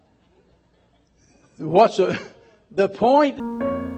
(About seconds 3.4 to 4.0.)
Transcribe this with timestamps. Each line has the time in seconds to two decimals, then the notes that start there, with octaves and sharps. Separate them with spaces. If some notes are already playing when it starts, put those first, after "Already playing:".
Already playing: A#3
3.60 F2 C#5